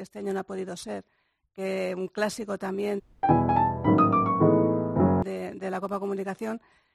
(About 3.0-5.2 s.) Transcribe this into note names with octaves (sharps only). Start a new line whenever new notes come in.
G5
E2 B2 G3 B3 E4 G#5
G#5
A5
A1 G#2 D#3 F#3 A#3 B5
D#6
D6
C#6
A2 E3 G#3 B3 D#4
F#1 F#2 C#3 F#3